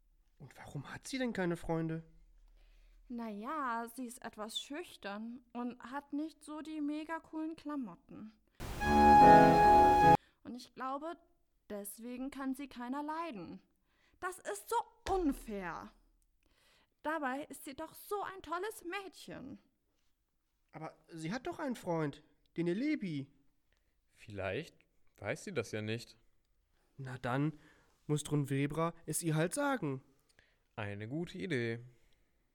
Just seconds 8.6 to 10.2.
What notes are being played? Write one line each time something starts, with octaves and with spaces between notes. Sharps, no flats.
D2 G#5
C#3 E3 G#3 C4
D2
C#3 E3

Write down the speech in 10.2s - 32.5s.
Und ich glaube, deswegen kann sie keiner leiden. Das ist so unfair. Dabei ist sie doch so ein tolles Mädchen. Aber sie hat doch einen Freund, den Elebi. Vielleicht weiß sie das ja nicht. Na dann muss Drunvebra es ihr halt sagen. Eine gute Idee.